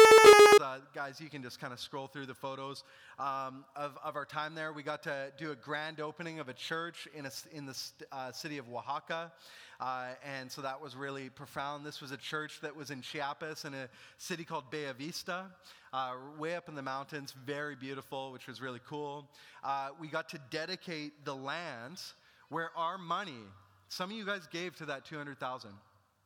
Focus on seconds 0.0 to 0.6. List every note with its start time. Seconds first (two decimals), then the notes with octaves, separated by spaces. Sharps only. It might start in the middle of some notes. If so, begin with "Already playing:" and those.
Already playing: A4
0.26 G#4